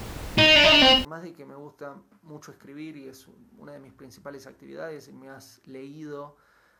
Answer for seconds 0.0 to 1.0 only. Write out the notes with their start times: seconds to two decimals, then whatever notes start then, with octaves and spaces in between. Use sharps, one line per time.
0.38 D#4
0.56 D4
0.64 D#4
0.73 D4
0.82 C4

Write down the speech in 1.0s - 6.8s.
más de que me gusta mucho escribir y es una de mis principales actividades y me has leído